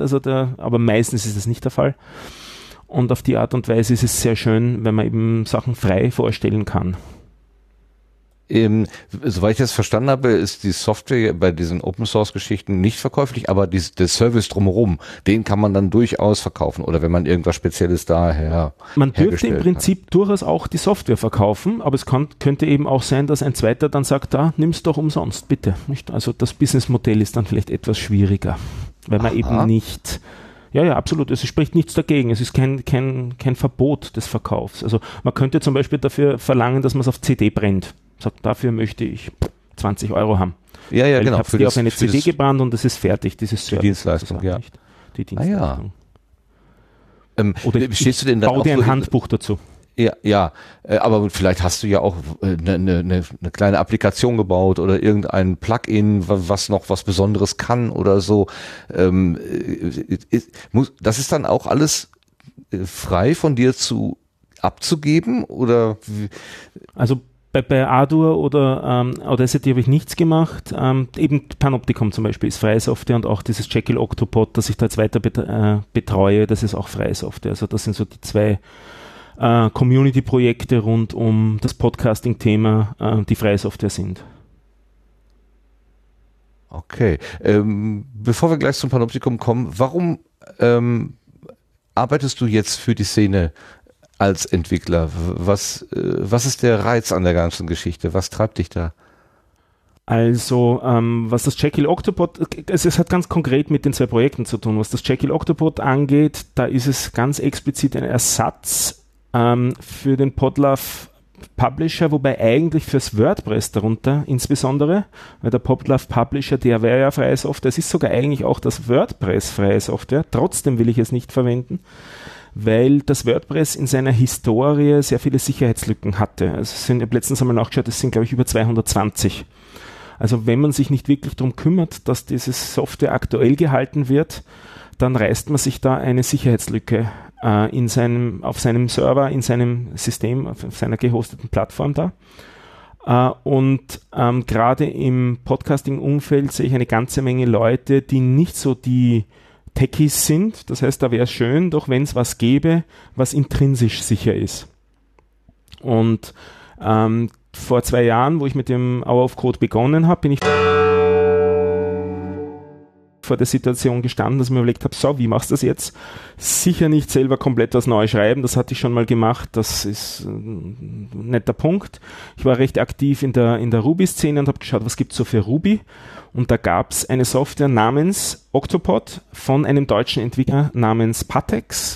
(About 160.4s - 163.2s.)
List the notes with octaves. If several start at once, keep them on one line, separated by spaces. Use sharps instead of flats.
F#2 D3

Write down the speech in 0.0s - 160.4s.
also der, aber meistens ist das nicht der Fall. Und auf die Art und Weise ist es sehr schön, wenn man eben Sachen frei vorstellen kann. Ähm, soweit ich das verstanden habe, ist die Software bei diesen Open Source Geschichten nicht verkäuflich, aber dies, der Service drumherum, den kann man dann durchaus verkaufen oder wenn man irgendwas Spezielles daher Man dürfte im hat. Prinzip durchaus auch die Software verkaufen, aber es kann, könnte eben auch sein, dass ein zweiter dann sagt, da nimm's doch umsonst, bitte. Nicht? Also das Businessmodell ist dann vielleicht etwas schwieriger, weil man Aha. eben nicht, ja, ja, absolut, es spricht nichts dagegen, es ist kein, kein, kein Verbot des Verkaufs. Also man könnte zum Beispiel dafür verlangen, dass man es auf CD brennt. Sagt, dafür möchte ich 20 Euro haben. Ja, ja, Weil genau. ich habe die auf eine CD gebrannt und es ist fertig, dieses Service. Dienstleistung, sozusagen, ja. Nicht? Die Ah, ja. Dienstleistung. ähm, Oder ich, stehst du denn dann baue dir ein in- Handbuch dazu. Ja, ja, äh, aber vielleicht hast du ja auch eine ne, ne, ne kleine Applikation gebaut oder irgendein Plugin, wa- was noch was Besonderes kann oder so. Ähm, äh, das ist dann auch alles äh, frei von dir zu abzugeben oder Also bei, bei Ardour oder ähm, Audacity habe ich nichts gemacht. Ähm, eben Panopticon zum Beispiel ist freie Software und auch dieses Jekyll Octopod, das ich da jetzt weiter bet äh, betreue, das ist auch freie Software. Also das sind so die zwei äh, Community-Projekte rund um das Podcasting-Thema, äh, die freie Software sind. Okay. Ähm, bevor wir gleich zum Panoptikum kommen, warum ähm, arbeitest du jetzt für die Szene als Entwickler? Was, äh, was ist der Reiz an der ganzen Geschichte? Was treibt dich da? Also, ähm, was das Jekyll Octopod, es, es hat ganz konkret mit den zwei Projekten zu tun. Was das Jekyll Octopod angeht, da ist es ganz explizit ein Ersatz ähm, für den Podlove Publisher, wobei eigentlich fürs WordPress darunter insbesondere, weil der Podlove Publisher, der wäre ja freie Software, es ist sogar eigentlich auch das WordPress freie Software, trotzdem will ich es nicht verwenden, weil das WordPress in seiner Historie sehr viele Sicherheitslücken hatte. Also sind, ich habe letztens einmal nachgeschaut, es sind glaube ich über 220. Also wenn man sich nicht wirklich darum kümmert, dass diese Software aktuell gehalten wird, dann reißt man sich da eine Sicherheitslücke äh, in seinem, auf seinem Server, in seinem System, auf, auf seiner gehosteten Plattform da. Äh, und ähm, gerade im Podcasting-Umfeld sehe ich eine ganze Menge Leute, die nicht so die Techies sind. Das heißt, da wäre es schön, doch wenn es was gäbe, was intrinsisch sicher ist. Und ähm, vor zwei Jahren, wo ich mit dem Hour of Code begonnen habe, bin ich